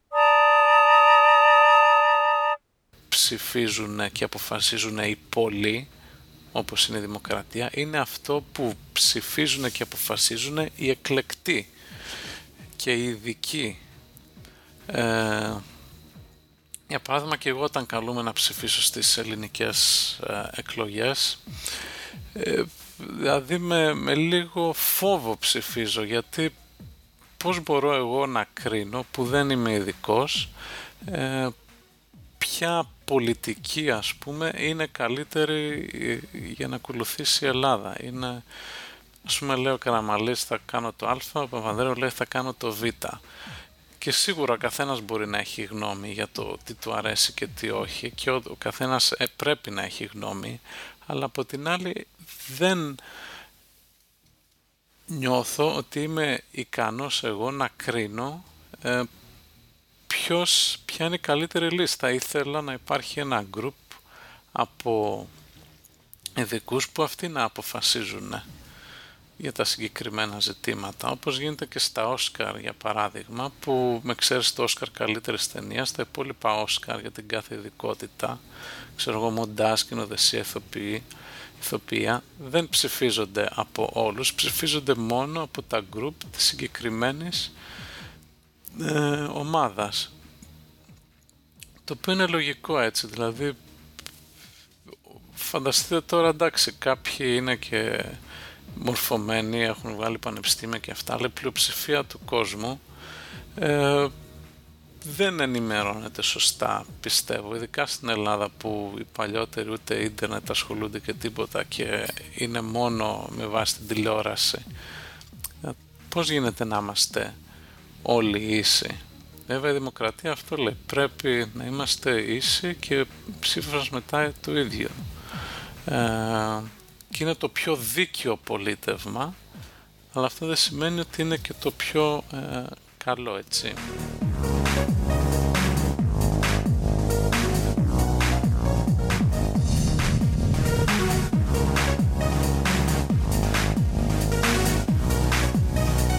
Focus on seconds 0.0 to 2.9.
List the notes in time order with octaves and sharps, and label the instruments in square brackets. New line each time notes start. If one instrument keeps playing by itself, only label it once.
[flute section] D5 A5 A#5 D#6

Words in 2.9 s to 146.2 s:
ψηφίζουν και αποφασίζουν οι πολλοί όπως είναι η δημοκρατία είναι αυτό που ψηφίζουν και αποφασίζουν οι εκλεκτοί και οι ειδικοί. Ε, για παράδειγμα και εγώ όταν καλούμε να ψηφίσω στις ελληνικές ε, εκλογές ε, δηλαδή με, με λίγο φόβο ψηφίζω γιατί πώς μπορώ εγώ να κρίνω που δεν είμαι ειδικός, ε, ποια πολιτική ας πούμε είναι καλύτερη για να ακολουθήσει η Ελλάδα. Είναι, ας πούμε λέει ο Καραμαλής θα κάνω το α, ο Παπανδρέου λέει θα κάνω το β. Και σίγουρα ο καθένας μπορεί να έχει γνώμη για το τι του αρέσει και τι όχι και ο, ο καθένας ε, πρέπει να έχει γνώμη αλλά από την άλλη δεν νιώθω ότι είμαι ικανός εγώ να κρίνω ε, ποιος, ποια είναι η καλύτερη λίστα. Ήθελα να υπάρχει ένα group από ειδικούς που αυτοί να αποφασίζουν για τα συγκεκριμένα ζητήματα, όπως γίνεται και στα Όσκαρ για παράδειγμα, που με ξέρεις το Όσκαρ καλύτερης ταινίας, στα υπόλοιπα Όσκαρ για την κάθε ειδικότητα, ξέρω εγώ μοντάς, σκηνοδεσία, ηθοποιή, ηθοποιία, δεν ψηφίζονται από όλους, ψηφίζονται μόνο από τα group της συγκεκριμένης ε, ομάδας. Το οποίο είναι λογικό έτσι, δηλαδή φανταστείτε τώρα εντάξει κάποιοι είναι και μορφωμένοι, έχουν βγάλει πανεπιστήμια και αυτά, αλλά η πλειοψηφία του κόσμου ε, δεν ενημερώνεται σωστά πιστεύω, ειδικά στην Ελλάδα που οι παλιότεροι ούτε ίντερνετ ασχολούνται και τίποτα και είναι μόνο με βάση την τηλεόραση. Ε, πώς γίνεται να είμαστε όλοι ίσοι; Βέβαια η δημοκρατία αυτό λέει, πρέπει να είμαστε ίσοι και ψήφος μετά το ίδιο. Ε, και είναι το πιο δίκαιο πολίτευμα, αλλά αυτό δεν σημαίνει ότι είναι και το πιο ε, καλό έτσι.